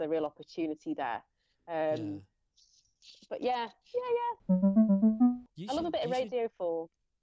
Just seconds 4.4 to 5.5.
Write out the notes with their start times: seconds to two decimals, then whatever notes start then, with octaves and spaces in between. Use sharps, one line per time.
4.49 F#3
4.62 G3
4.76 A3
4.89 G3
5.02 A3
5.20 B3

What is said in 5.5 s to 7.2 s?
You I love a should- bit of you should- Radio Four.